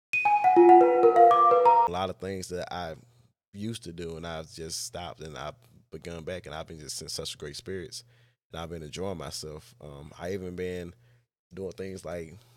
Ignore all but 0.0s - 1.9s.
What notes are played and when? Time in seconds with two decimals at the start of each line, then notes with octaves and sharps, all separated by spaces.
0.13 D#7
0.25 G#5
0.44 F#5
0.57 F4
0.69 F#5
0.81 B4
1.03 A#4
1.16 F5
1.31 D6
1.51 B4
1.66 A#5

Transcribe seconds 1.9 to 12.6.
a lot of things that I used to do and I've just stopped and I've begun back and I've been just in such great spirits and I've been enjoying myself. Um, I even been doing things like